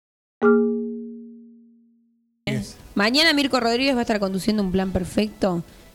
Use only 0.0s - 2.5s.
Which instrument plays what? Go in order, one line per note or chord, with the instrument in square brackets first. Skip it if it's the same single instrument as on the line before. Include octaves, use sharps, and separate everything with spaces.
[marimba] A#3 G#4 D6 F6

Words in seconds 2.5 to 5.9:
¿eh? Mañana Mirko Rodríguez va a estar conduciendo un plan perfecto